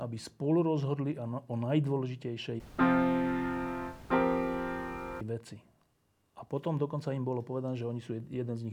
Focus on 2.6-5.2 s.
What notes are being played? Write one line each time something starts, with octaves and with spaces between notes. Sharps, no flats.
C3 F3 C4 F4
F3 C4 G4 A#4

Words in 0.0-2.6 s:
aby spolu rozhodli o najdôležitejšej